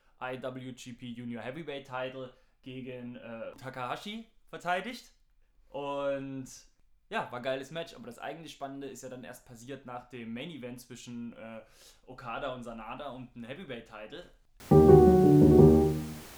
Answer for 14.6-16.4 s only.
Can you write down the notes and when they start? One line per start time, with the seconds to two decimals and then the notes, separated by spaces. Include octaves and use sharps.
14.71 D#2 G4
14.88 D#2 F#4
15.06 F#3
15.24 D3
15.41 D#2
15.51 F#4
15.59 D#2 G4